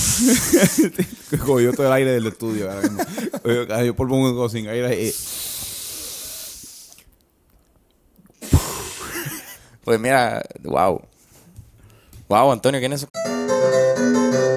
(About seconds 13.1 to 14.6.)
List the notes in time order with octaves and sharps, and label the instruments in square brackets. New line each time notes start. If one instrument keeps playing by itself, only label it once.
[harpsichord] E5
E2 D5 F5
A4 C5
C3 E3
C5 E5
E2 B4 D5
A4 C5
C3 E3 B4 D5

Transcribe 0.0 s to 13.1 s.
Cogió todo el aire del estudio. ahora mismo. Cayó por un sin aire ahí. Pues mira, wow. Wow, Antonio, ¿quiénes son?